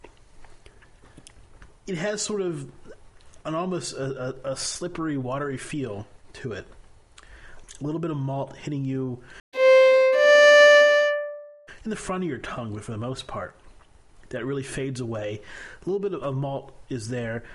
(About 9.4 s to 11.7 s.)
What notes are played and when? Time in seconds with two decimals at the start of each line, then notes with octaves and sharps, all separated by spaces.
9.56 C5
10.17 D5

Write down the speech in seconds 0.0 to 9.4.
It has sort of an almost a, a, a slippery, watery feel to it. A little bit of malt hitting you